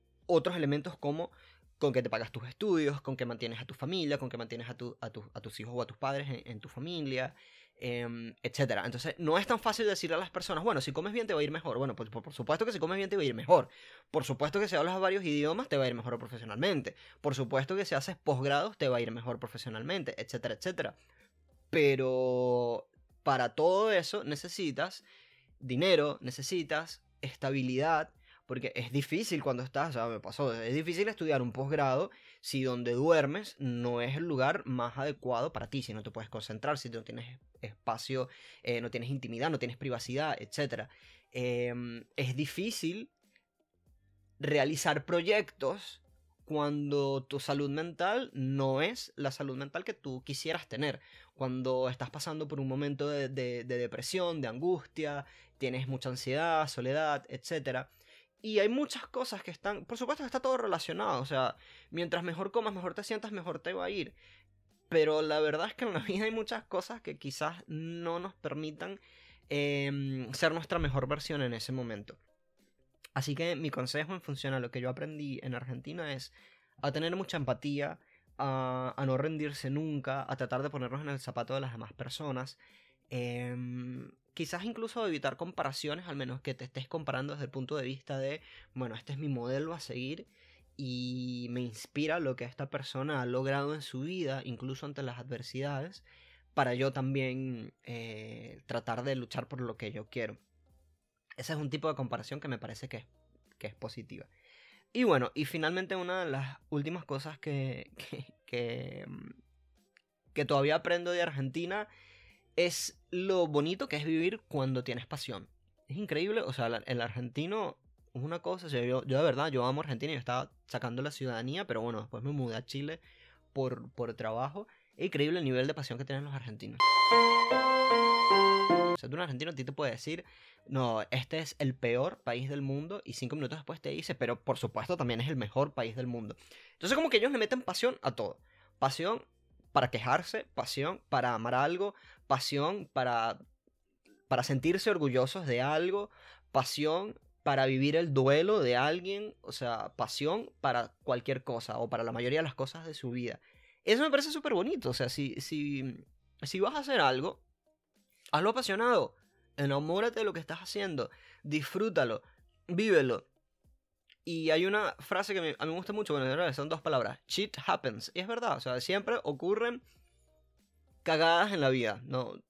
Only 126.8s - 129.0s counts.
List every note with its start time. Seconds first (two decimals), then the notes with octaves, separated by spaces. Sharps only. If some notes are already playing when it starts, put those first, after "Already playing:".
Already playing: C6
127.11 A#3 A#4
127.51 C4 C5 C6
127.90 A#3 A#4
128.30 G3 G4
128.70 F3 F4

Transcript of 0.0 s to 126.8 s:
otros elementos como con que te pagas tus estudios, con que mantienes a tu familia, con que mantienes a, a, tus hijos o a tus padres en tu familia, Em, etcétera. Entonces, no es tan fácil decirle a las personas, bueno, si comes bien te va a ir mejor. Bueno, pues por, supuesto que si comes bien te va a ir mejor. Por supuesto que si hablas varios idiomas te va a ir mejor profesionalmente. Por supuesto que si haces posgrados te va a ir mejor profesionalmente, etcétera, etcétera. Pero para todo eso necesitas dinero, necesitas estabilidad, porque es difícil cuando estás, o me pasó, es difícil estudiar un posgrado si donde duermes no es el lugar más adecuado para ti, si no te puedes concentrar, si no tienes espacio, eh, no tienes intimidad, no tienes privacidad, etc. Em, es difícil realizar proyectos cuando tu salud mental no es la salud mental que tú quisieras tener. Cuando estás pasando por un momento de, de depresión, de angustia, tienes mucha ansiedad, soledad, etc. Y hay muchas cosas que están, por supuesto que está todo relacionado, o sea, mientras mejor comas, mejor te sientas, mejor te va a ir. Pero la verdad es que en la vida hay muchas cosas que quizás no nos permitan em, ser nuestra mejor versión en ese momento. Así que mi consejo en función a lo que yo aprendí en Argentina es a tener mucha empatía, a, no rendirse nunca, a tratar de ponernos en el zapato de las demás personas. Eh, quizás incluso evitar comparaciones, al menos que te estés comparando desde el punto de vista de, bueno, este es mi modelo a seguir y me inspira lo que esta persona ha logrado en su vida, incluso ante las adversidades, para yo también eh, tratar de luchar por lo que yo quiero. Ese es un tipo de comparación que me parece que, que es positiva. Y bueno, y finalmente una de las últimas cosas que, que, que, que todavía aprendo de Argentina es lo bonito que es vivir cuando tienes pasión. Es increíble, o sea, el argentino es una cosa, yo, de verdad, yo amo Argentina, yo estaba sacando la ciudadanía, pero bueno, después me mudé a Chile por, por trabajo. Es increíble el nivel de pasión que tienen los argentinos.